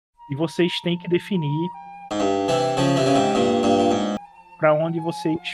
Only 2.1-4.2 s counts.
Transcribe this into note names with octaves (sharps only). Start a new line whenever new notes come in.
G#2
G2
C3 E3
C#3 F3
C3 E3
C#3
G#2 C3
G2 A#2
G2 A#2
A#2
G#2